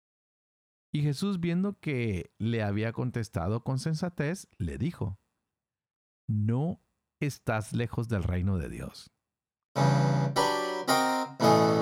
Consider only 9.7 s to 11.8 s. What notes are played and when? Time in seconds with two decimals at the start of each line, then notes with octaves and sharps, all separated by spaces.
9.76 E2 G2 C#3
10.36 F#3 D4 G4 B4
10.88 C4 F#4 A#4 D#5 F5 G5
11.40 A1 E2 B2 E3 A3 G#4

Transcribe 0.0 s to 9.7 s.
Y Jesús, viendo que le había contestado con sensatez, le dijo, No estás lejos del reino de Dios.